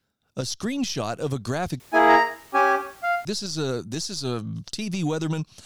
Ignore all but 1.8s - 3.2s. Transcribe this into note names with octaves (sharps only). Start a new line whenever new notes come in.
A#3 E4 G#4 G#5
A#5
C#4 G4 G#5
F5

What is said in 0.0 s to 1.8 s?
a screenshot of a graphic.